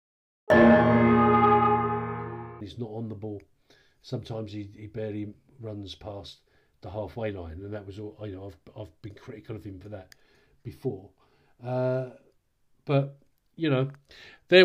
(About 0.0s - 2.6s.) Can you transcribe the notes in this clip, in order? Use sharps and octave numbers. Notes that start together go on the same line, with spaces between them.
E2 A#2 G#4 D5 D#5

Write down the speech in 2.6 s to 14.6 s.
he's not on the ball. Sometimes he, he barely runs past the halfway line, and that was all. You know, I've I've been critical of him for that before, uh, but you know, there